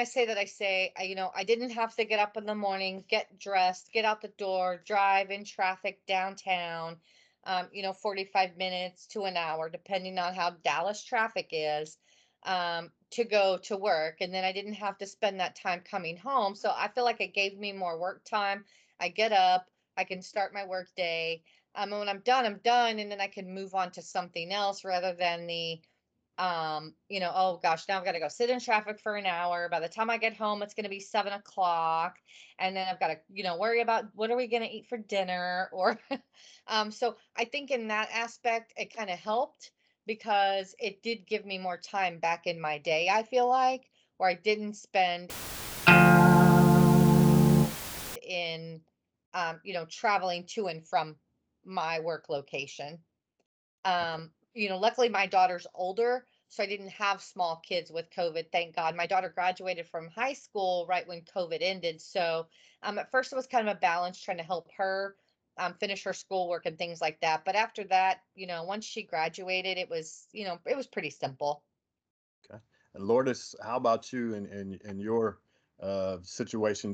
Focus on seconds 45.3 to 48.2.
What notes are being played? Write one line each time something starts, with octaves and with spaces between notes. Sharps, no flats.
D2 F3